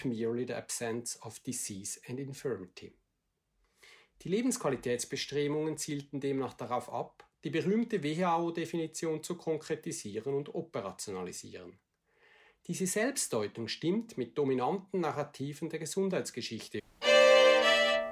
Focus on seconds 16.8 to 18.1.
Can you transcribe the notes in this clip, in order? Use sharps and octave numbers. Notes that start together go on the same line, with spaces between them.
A#3 D#4 G4 C5 D5
D5 E5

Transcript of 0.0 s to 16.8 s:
merely the absence of disease and infirmity. Die Lebensqualitätsbestrebungen zielten demnach darauf ab, die berühmte WHO-Definition zu konkretisieren und operationalisieren. Diese Selbstdeutung stimmt mit dominanten Narrativen der Gesundheitsgeschichte